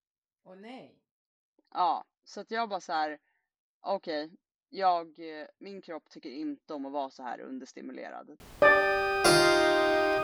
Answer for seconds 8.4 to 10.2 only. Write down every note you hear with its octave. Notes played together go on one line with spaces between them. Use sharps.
G4 D5 D#6
D#4 F4 C5